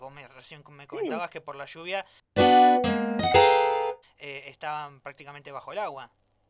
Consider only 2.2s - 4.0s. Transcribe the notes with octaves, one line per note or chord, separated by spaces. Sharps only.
B3 D4 F#4 B4 D5
G#3 A#3
D#5 F#5
G#4 A4 B4 F5 G5 A#5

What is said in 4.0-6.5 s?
eh, estaban prácticamente bajo el agua.